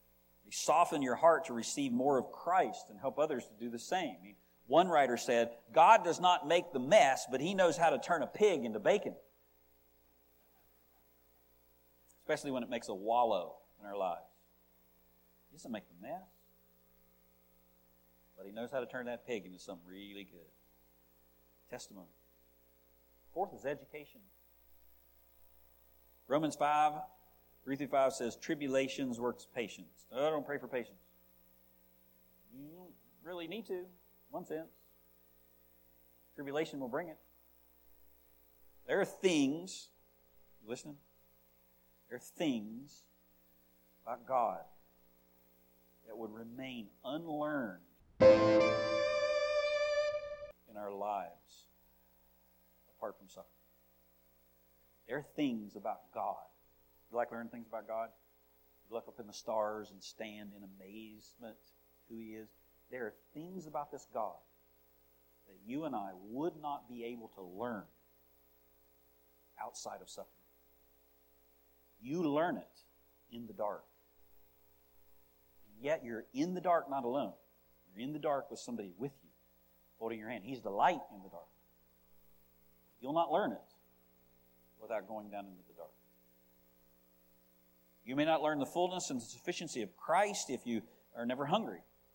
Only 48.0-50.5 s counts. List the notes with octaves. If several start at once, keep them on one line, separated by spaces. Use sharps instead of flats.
E4 A4 C5
D5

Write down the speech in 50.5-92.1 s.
in our lives apart from suffering. There are things about God. You like learning things about God? You look up in the stars and stand in amazement who He is. There are things about this God that you and I would not be able to learn outside of suffering. You learn it in the dark. And yet you're in the dark not alone. You're in the dark with somebody with you, holding your hand. He's the light in the dark. You'll not learn it without going down into the dark. You may not learn the fullness and the sufficiency of Christ if you are never hungry.